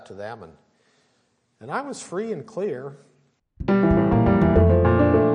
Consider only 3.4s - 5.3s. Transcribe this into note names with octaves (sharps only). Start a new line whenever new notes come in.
C3
B2 G3
E3
C3
A2
A#2 A#3
F2 G3
E2 E3
F2 A3
F3
A#2
D4
A3